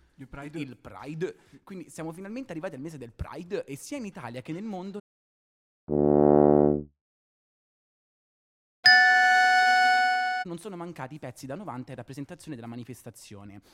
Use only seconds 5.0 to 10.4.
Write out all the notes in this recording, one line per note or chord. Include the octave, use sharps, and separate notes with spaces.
D2
F#5 A6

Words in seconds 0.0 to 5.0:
Il Pride- Il Pride. Quindi siamo finalmente arrivati al mese del Pride e sia in Italia che nel mondo